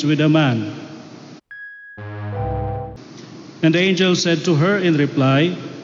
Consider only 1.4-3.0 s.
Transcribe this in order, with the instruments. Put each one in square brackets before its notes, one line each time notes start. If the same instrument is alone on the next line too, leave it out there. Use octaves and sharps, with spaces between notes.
[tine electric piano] G#6
[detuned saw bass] G#2
[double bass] C2 [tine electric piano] B4 E5 G5